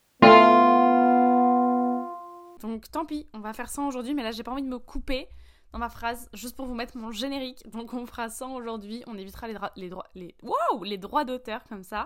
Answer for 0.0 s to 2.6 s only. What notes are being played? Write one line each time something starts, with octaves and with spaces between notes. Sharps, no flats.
A3 B3 F4